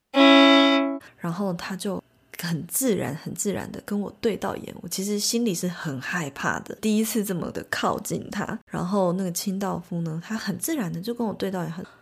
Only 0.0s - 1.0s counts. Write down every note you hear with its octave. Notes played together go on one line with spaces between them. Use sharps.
C#4 E4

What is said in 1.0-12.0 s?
然后他就。很自然、很自然的跟我对到眼，我其实心里是很害怕的。第一次这么的靠近他，然后那个清道夫呢，他很自然的就跟我对到眼，很